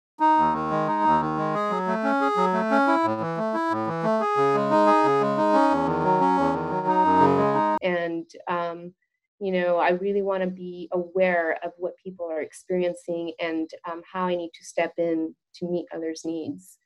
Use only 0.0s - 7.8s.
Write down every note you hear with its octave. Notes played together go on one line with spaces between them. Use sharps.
D#4
D#2
D#3
G#3
D#4
D#2
D#3
G#3
G#4
F#3
A3
C#4
G#4
F#3
A3
C#4
E4
A2
E3
A3
E4
A2
E3
A3
G#4
C#3
G#3
D#4
G#4
C#3
G#3
D#4
C#4
E2
D#3
F#3
C#4
E2
D#3
F#3
D#4
F#2
C#3
G#3
D#4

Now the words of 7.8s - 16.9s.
And um, you know, I really want to be aware of what people are experiencing and um, how I need to step in to meet others' needs.